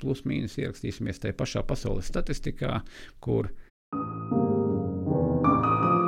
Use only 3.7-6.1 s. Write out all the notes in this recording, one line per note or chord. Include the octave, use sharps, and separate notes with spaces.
A1 D#6
G#2 D#3 G3 A#3
F#1
E2 C3 D#3
A1 D6
D#6
F3 D#6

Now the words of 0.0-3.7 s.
plus mīnus ierakstīsimies tajā pašā pasaules statistikā, kur